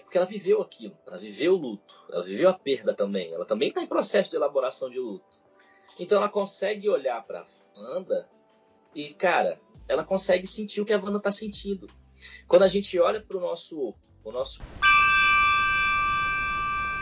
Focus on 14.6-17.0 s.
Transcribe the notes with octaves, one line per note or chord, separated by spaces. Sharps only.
D6 G6 D7 E7 F#7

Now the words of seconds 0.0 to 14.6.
porque ela viveu aquilo, ela viveu o luto, ela viveu a perda também, ela também está em processo de elaboração de luto. Então ela consegue olhar para Wanda e, cara, ela consegue sentir o que a Wanda tá sentindo. Quando a gente olha para o nosso, o nosso